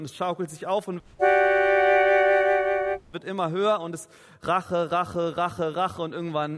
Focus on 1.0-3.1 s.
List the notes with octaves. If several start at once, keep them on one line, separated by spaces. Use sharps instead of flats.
F#4 G4 D5 F#5